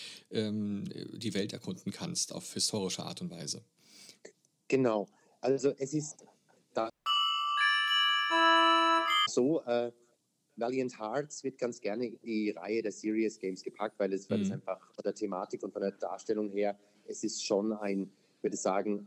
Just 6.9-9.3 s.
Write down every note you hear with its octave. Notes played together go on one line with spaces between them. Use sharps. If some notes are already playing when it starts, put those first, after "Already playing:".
D6 E6 F#7
G#6 A6 D7
F#7
E4 E6
D#6 C7 G7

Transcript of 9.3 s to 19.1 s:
so, äh, Valiant Hearts wird ganz gerne in die Reihe der Serious Games gepackt, weil es, mhm. weil es einfach von der Thematik und von der Darstellung her, es ist schon ein, würde sagen,